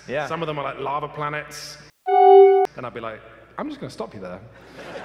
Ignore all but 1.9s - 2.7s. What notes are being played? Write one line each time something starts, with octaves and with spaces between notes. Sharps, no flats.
G4 F#5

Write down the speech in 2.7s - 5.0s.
And I'd be like, I'm just going to stop you there.